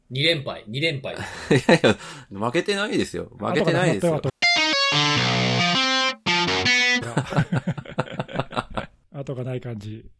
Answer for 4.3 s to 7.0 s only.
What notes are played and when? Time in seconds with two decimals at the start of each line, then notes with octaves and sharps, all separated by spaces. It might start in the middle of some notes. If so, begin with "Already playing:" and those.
4.43 F5
4.56 D#4
4.73 C#5
4.92 D3
5.17 B1
5.59 F3
5.75 C4
6.28 F3
6.48 F#2
6.66 B3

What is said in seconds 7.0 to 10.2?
ががない感じ。